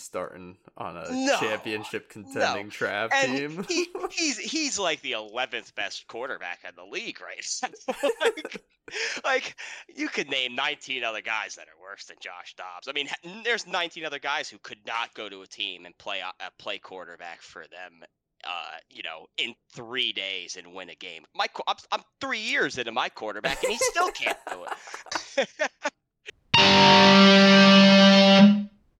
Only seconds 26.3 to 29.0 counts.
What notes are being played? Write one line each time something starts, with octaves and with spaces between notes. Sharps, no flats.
G3 A#5